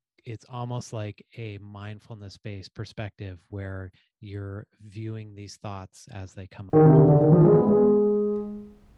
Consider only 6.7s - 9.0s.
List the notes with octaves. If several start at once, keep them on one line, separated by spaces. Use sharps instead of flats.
D#3
C3
D3
D3
D#3
F3
G#3
B3
G#3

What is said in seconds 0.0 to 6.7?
it's almost like a mindfulness based perspective where you're viewing these thoughts as they come